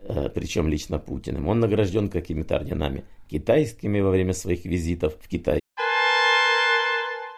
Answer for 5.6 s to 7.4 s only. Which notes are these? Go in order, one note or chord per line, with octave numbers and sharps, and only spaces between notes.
A#4 B4 G#5 A5 C6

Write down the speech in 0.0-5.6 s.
причем лично Путиным. Он награжден какими-то орденами китайскими во время своих визитов в Китай.